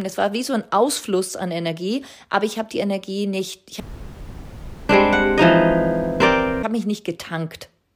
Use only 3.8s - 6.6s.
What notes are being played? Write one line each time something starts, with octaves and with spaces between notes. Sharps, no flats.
G3 G#3 C4 D4
F#5
E3 F3 D#4 D#5
C4 A#4 D5 G5